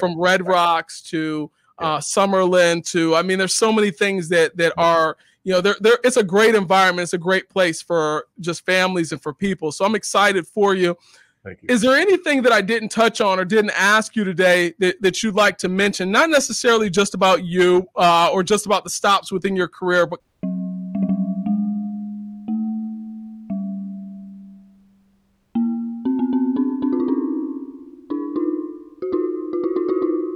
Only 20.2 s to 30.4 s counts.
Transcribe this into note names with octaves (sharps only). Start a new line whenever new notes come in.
F#3
G3
F#3
G3
G#3
A3
G3
A#3
C4
B3
C4
C4 D4
C4 D4
F4
E4
C#4 D#4
D4 E4
D#4 F4
F#4
D#4 F4
F4
E4 F#4
D#4 F4
E4 F#4
D#4 F4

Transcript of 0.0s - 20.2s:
from red rocks to uh, summerlin to i mean there's so many things that that are you know there, there it's a great environment. It's a great place for just families and for people. So i'm excited for you is there anything that I didn't touch on or didn't ask you today that, that you'd like to mention? Not necessarily just about you uh, or just about the stops within your career, but